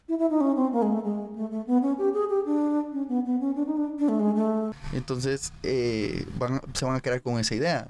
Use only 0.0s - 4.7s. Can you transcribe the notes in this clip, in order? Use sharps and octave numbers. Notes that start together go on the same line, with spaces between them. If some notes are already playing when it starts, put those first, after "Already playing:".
E4
E4
D#4
C#4
C4
A#3
G#3
A3
G#3
A3
A3
B3
C#4
G4
G#4
G4
D4
C#4
B3
B3
C#4
D4
D#4
D4
D4
A3
G#3
A3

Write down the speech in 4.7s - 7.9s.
Entonces eh, van, se van a quedar con esa idea.